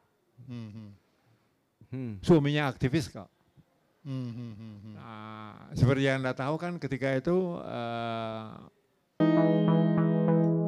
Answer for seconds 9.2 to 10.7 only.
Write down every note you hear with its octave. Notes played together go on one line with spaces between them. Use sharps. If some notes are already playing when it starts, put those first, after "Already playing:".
Already playing: E3 G#3 D#4
E3
E3
E3
E3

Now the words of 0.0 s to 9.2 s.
Hmm, hmm. Hmm. Suaminya aktivis kok. Hmm, hmm, hmm, hmm. Nah, seperti yang anda tahu kan ketika itu eh,